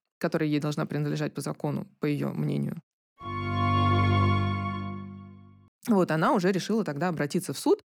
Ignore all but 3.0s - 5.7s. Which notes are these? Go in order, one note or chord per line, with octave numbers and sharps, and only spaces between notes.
G1 G2 F4 C#6